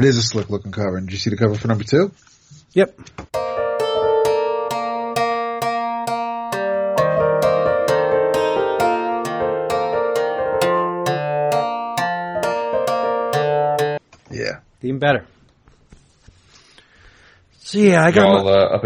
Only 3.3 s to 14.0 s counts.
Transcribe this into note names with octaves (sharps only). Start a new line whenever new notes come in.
A#3 C5 D#5
A#4 D5
A4
D#5
A#4 D5
A#3 A#4 D5
A#3
A#3
A#3
A#3
G3
D#3 C5 D#5
D#5
A#4 D5
A#3 C5 D#5
A#4 D5
D#3 A4 C5
A4 C5
D#4 A4 C5
G4 A#4
A#3 F4 A4
D#3
A4 C5
A#3 A4 C5
A#4 D5
D#3
C5
A#4
A4 C5
F3
D3
A#3
F3
D#5
A#3 A#4 D5
C5 D#5
A#3
A#4 D5
D3
D3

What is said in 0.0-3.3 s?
is a slick looking cover. And did you see the cover for number two? Yep.